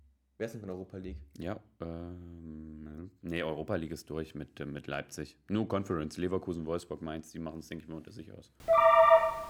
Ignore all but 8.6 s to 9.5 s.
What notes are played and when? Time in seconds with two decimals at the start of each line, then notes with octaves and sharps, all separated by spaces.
8.68 E5
8.73 D6
8.78 A#5